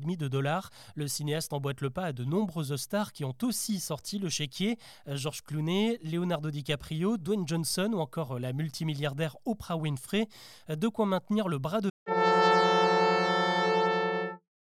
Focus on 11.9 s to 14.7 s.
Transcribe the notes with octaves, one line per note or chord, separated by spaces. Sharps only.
F3 F#3 A4